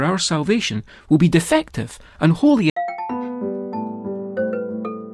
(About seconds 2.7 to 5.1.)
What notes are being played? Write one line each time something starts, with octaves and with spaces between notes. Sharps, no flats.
F5
G5
A5
B3 B5
G3
A2 A5
G3
A2 C5
B4
A2
A4